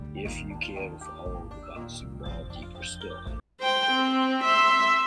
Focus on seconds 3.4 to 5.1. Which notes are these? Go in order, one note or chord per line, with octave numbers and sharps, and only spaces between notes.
C5 G5
C4
E5 C6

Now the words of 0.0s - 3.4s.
if you can follow the bouncy ball deeper still.